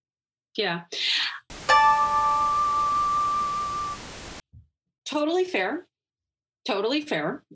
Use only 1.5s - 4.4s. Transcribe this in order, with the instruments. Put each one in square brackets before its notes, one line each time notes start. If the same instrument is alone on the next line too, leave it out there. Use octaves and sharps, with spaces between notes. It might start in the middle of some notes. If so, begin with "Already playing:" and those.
[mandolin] D5 A5 [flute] D6